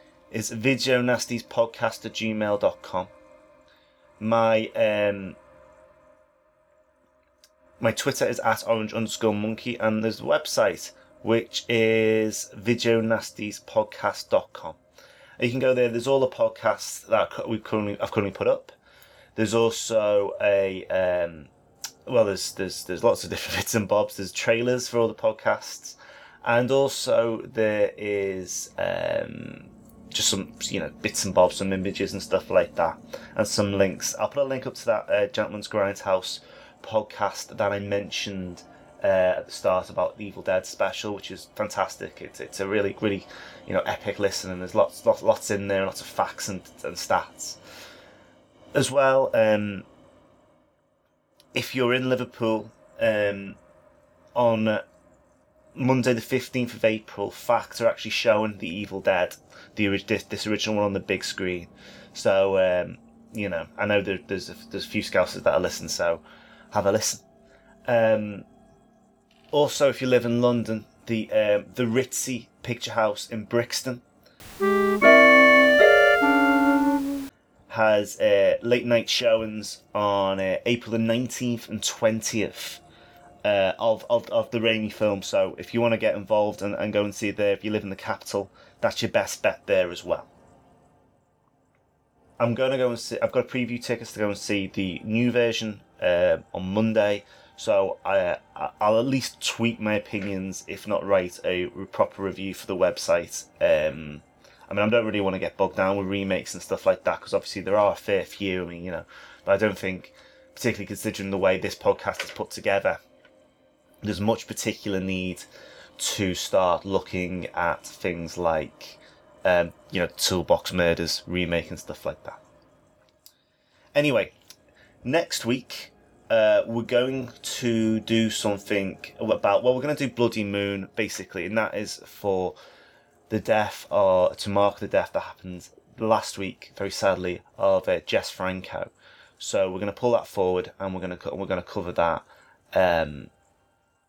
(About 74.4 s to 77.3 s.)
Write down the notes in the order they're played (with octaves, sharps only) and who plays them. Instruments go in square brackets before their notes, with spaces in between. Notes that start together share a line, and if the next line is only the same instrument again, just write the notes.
[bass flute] G#3 [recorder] G4
[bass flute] C4 [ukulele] E4 A#4 E5 [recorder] D5 [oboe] C#6
[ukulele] G#4 A#4 D#5 [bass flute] C#5 [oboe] F5
[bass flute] C#4 [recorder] D4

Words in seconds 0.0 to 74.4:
is videonastiespodcast at gmail.com. My um, my Twitter is at orange underscore monkey, and there's a website which is videonastiespodcast.com. You can go there. There's all the podcasts that we currently I've currently put up. There's also a um, well, there's there's there's lots of different bits and bobs. There's trailers for all the podcasts, and also there is um, just some you know bits and bobs, some images and stuff like that, and some links. I'll put a link up to that uh, Gentleman's Grindhouse podcast that I mentioned uh, at the start about the Evil Dead special, which is fantastic. It's it's a really really you know epic listen, and there's lots lots lots in there, lots of facts and, and stats as well. Um, if you're in Liverpool um, on Monday the 15th of April, facts are actually showing The Evil Dead, the this, this original one on the big screen. So, um, you know, I know there, there's a, there's a few scousers that are listening, so have a listen. Um, also, if you live in London, the um, the Ritzy Picture House in Brixton